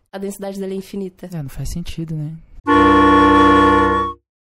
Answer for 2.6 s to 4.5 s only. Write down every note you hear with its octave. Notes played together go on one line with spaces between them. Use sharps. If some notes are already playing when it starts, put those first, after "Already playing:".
C2 G2 D4 F4 A#4 C#6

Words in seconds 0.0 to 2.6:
a densidade dele é infinita. É, não faz sentido, né?